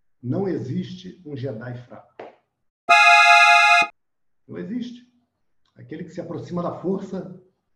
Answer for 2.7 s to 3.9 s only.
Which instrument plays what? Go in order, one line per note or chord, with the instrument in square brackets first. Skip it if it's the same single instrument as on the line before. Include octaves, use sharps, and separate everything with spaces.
[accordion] F5 G#5 D#6 E6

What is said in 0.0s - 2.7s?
não existe um Jedi fraco.